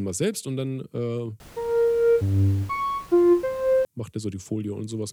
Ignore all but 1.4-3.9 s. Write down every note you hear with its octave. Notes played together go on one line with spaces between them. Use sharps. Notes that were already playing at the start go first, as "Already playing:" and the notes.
A#4
G2
C#6
F4
C5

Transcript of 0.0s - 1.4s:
was selbst und dann äh,